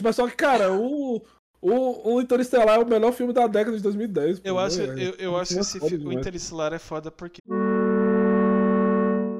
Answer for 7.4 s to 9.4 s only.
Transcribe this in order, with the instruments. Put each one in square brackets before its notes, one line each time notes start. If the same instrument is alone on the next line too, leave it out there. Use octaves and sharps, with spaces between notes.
[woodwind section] G3 A#3 F#4 A4